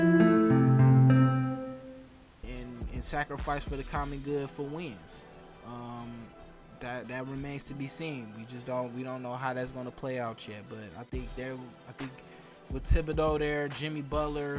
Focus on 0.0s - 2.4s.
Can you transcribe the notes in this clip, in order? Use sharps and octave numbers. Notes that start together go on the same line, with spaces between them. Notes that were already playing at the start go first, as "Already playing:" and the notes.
Already playing: F3 E4
A3
C3
C3
C4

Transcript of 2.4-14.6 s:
and, and sacrifice for the common good for wins? Um, that that remains to be seen. We just don't we don't know how that's going to play out yet. But I think there I think with Thibodeau there, Jimmy Butler,